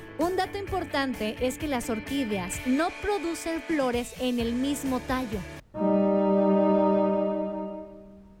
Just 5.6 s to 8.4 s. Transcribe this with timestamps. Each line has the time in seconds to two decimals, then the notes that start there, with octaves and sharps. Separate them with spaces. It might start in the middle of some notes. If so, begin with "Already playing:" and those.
5.76 G3 D#4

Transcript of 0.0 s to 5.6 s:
Un dato importante es que las orquídeas no producen flores en el mismo tallo,